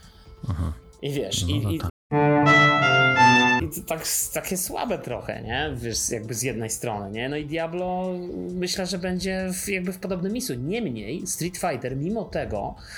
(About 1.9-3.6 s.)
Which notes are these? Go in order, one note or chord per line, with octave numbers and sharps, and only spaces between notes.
D3
D3 E5
C3 F5
B2 A5